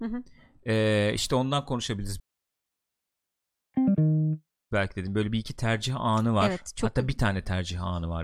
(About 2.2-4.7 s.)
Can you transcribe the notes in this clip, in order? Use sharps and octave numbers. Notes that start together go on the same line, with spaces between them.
C4
G3
D#3